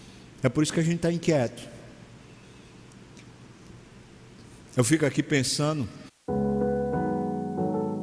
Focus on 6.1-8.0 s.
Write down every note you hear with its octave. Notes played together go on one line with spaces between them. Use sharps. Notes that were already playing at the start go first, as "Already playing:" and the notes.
C#2 C#3 G#3 B3 B4
B3 B4
F#2 D#3 G#3 B3 B4
G#2 D#3 F#3 B3 A4
A4